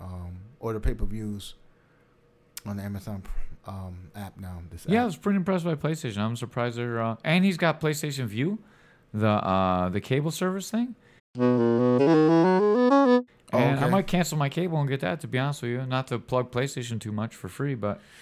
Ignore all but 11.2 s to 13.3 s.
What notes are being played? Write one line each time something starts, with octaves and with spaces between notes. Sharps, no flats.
B2
A#2
B2
C#3
E3
D#3
E3
F#3
G#3
B3
C#4
B3